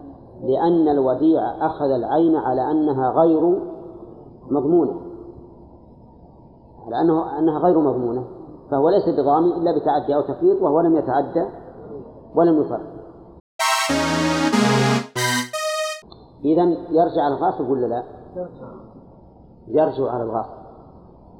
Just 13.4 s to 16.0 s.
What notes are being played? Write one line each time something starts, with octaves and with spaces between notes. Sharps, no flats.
E5 G5 A#5 C6 C#6 E6
E2 C#4 D#4
C3 G#3 A#3 G#4
B2 B5 G6 A#6 C7
D#5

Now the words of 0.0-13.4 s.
لأن الوديعة أخذ العين على أنها غير مضمونة. على أنه أنها غير مضمونة. فهو ليس بضامن إلا بتعدي أو تفريط وهو لم يتعدى ولم يفرط